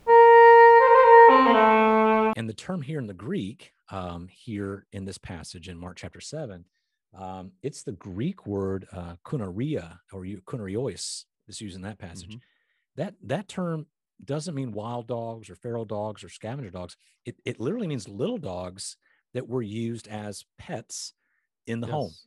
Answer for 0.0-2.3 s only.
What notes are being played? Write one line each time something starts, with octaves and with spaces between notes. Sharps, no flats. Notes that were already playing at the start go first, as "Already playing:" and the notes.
A#4
C5
A#4
C5
A#4
C4
A#3
A3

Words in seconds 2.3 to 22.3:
And the term here in the Greek, um, here in this passage in Mark chapter 7, um, it's the Greek word uh, kunaria or kunarios is used in that passage. Mm-hmm. That, that term doesn't mean wild dogs or feral dogs or scavenger dogs. It, it literally means little dogs that were used as pets in the yes. home.